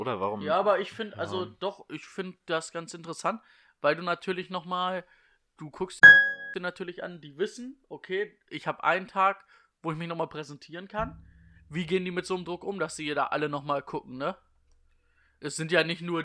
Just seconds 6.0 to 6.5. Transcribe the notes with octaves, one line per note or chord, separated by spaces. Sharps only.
G#6